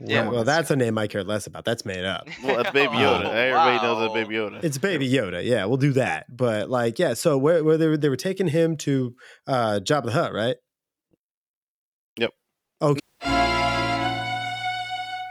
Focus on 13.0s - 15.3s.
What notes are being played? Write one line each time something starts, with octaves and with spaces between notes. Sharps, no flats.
A#1 C#4 E4 F4 F5
F#5